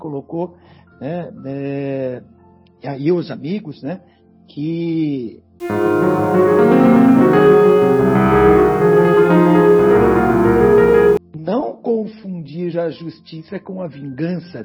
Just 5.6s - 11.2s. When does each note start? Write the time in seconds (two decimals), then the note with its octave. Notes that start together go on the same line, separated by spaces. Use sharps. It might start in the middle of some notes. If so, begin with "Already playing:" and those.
Already playing: F4
5.69 G#2
5.85 D#3
6.02 F#3
6.18 G#2
6.34 F#3 F#4
6.47 D#3 G#4
6.59 A#3
6.68 F#3 C4
6.83 C3 A#3
6.96 C4
7.00 C3
7.08 C4
7.16 D#3 F#4
7.33 F#3 G#4
7.49 F#3
7.65 F#3
7.82 C3
7.99 C2
8.15 C2
8.32 D#3 G#4
8.47 D#3
8.55 F#4
8.65 D#3
8.81 F3 G#4
8.93 G#4
8.97 F3
9.05 G#4
9.14 F3 F4
9.29 F3 D#4
9.46 F3
9.55 G#4
9.62 F3
9.79 C2 G#4
9.91 A#2 A#4
10.03 F#4
10.11 A#2 F4
10.28 C2
10.45 A#2 A#4
10.60 C2 G#4
10.78 F3 A#4
10.94 G#4